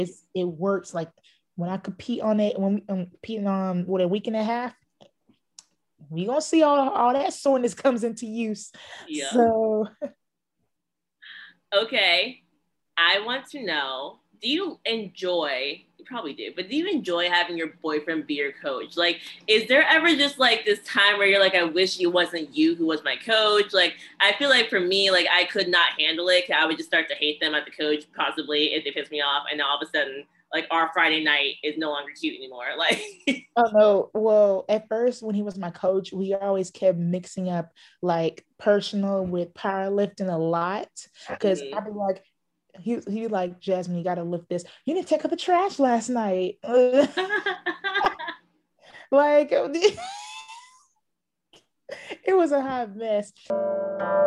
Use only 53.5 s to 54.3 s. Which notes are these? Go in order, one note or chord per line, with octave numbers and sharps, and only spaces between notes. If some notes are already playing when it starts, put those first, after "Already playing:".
Already playing: A2 F3 G3
A2 F3 G3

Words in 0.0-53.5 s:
it's it works. Like when I compete on it, when I'm competing on what a week and a half, we gonna see all, all that soreness comes into use. Yeah. So okay. I want to know, do you enjoy you probably do, but do you enjoy having your boyfriend be your coach? Like, is there ever just like this time where you're like, I wish it wasn't you who was my coach? Like, I feel like for me, like I could not handle it. I would just start to hate them as the coach, possibly if they piss me off, and then all of a sudden, like our Friday night is no longer cute anymore. Like, oh no. Well, at first when he was my coach, we always kept mixing up like personal with powerlifting a lot because mm-hmm. I'd be like, he he like Jasmyn, you got to lift this. You didn't take up the trash last night. like it was a hot mess.